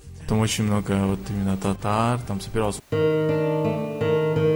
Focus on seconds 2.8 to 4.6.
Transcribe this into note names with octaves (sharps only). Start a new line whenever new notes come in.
D#3
D4
A3
D#3
D#3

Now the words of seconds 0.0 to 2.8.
Там очень много вот именно татар, там собиралось